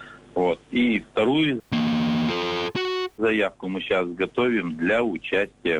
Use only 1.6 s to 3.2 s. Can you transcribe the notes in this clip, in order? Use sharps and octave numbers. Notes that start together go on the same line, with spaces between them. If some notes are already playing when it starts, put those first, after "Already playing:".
E2 A#3
F4 A4
F#4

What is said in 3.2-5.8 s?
заявку мы сейчас готовим для участия